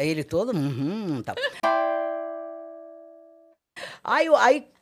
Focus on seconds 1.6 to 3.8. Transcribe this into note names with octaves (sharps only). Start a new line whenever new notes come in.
E4 D5 G5 C6